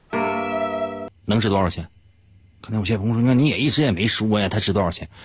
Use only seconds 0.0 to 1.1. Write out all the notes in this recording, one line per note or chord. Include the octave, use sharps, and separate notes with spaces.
G2 A#3 E5